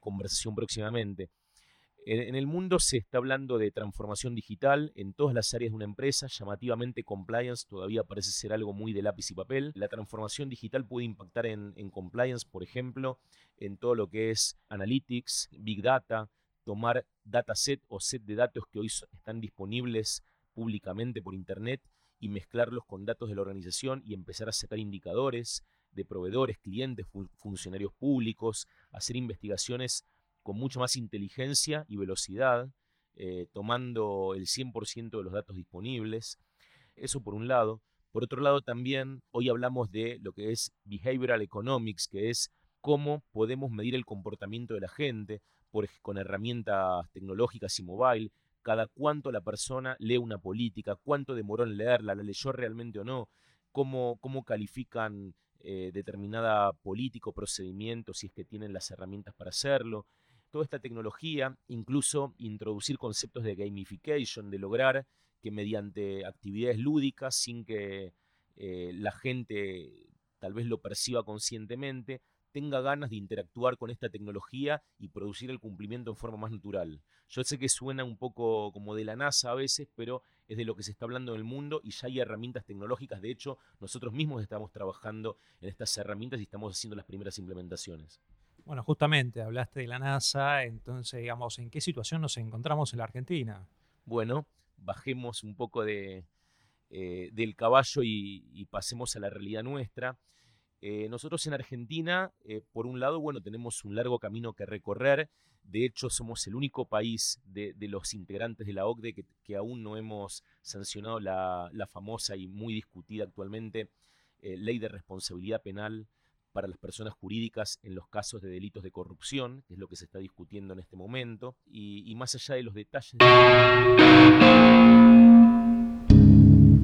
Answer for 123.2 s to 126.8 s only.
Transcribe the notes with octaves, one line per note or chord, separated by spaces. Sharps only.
F#4 D#5
D#4 B4 D#5 F5
A#3 C5
D2 G#2 C#3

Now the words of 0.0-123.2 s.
conversación próximamente. En, el mundo se está hablando de transformación digital en todas las áreas de una empresa. Llamativamente, compliance todavía parece ser algo muy de lápiz y papel. La transformación digital puede impactar en, compliance, por ejemplo, en todo lo que es analytics, big data, tomar dataset o set de datos que hoy están disponibles públicamente por Internet y mezclarlos con datos de la organización y empezar a sacar indicadores de proveedores, clientes, funcionarios públicos, hacer investigaciones con mucho más inteligencia y velocidad, eh, tomando el 100% de los datos disponibles. Eso por un lado. Por otro lado también hoy hablamos de lo que es behavioral economics, que es cómo podemos medir el comportamiento de la gente por, con herramientas tecnológicas y mobile, cada cuánto la persona lee una política, cuánto demoró en leerla, la leyó realmente o no, cómo, cómo califican eh, determinada política o procedimiento, si es que tienen las herramientas para hacerlo toda esta tecnología, incluso introducir conceptos de gamification, de lograr que mediante actividades lúdicas, sin que eh, la gente tal vez lo perciba conscientemente, tenga ganas de interactuar con esta tecnología y producir el cumplimiento en forma más natural. Yo sé que suena un poco como de la NASA a veces, pero es de lo que se está hablando en el mundo y ya hay herramientas tecnológicas. De hecho, nosotros mismos estamos trabajando en estas herramientas y estamos haciendo las primeras implementaciones. Bueno, justamente hablaste de la NASA, entonces, digamos, ¿en qué situación nos encontramos en la Argentina? Bueno, bajemos un poco de, eh, del caballo y, pasemos a la realidad nuestra. Eh, nosotros en Argentina, eh, por un lado, bueno, tenemos un largo camino que recorrer. De hecho, somos el único país de, los integrantes de la OCDE que, aún no hemos sancionado la, la, famosa y muy discutida actualmente ley de responsabilidad penal para las personas jurídicas en los casos de delitos de corrupción, que es lo que se está discutiendo en este momento. Y, más allá de los detalles